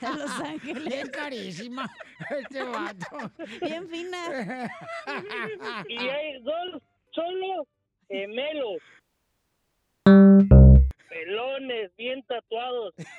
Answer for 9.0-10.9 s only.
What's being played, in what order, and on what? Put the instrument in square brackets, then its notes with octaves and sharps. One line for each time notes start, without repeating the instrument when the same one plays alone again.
[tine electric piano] G3
C2